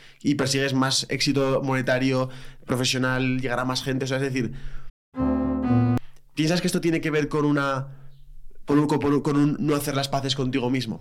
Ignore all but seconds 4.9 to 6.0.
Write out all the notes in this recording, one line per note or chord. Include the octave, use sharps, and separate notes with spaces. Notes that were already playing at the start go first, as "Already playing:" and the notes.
D2 C4
A#2 B3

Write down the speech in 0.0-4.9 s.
y persigues más éxito monetario, profesional, llegar a más gente. O sea, es decir,